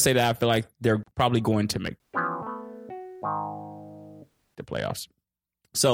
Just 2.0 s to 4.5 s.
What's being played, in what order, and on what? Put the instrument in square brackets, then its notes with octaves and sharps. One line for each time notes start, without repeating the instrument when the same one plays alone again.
[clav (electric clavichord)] E3 F3 B3 C#4 G4
A3 B3
F#4
G#2 D#3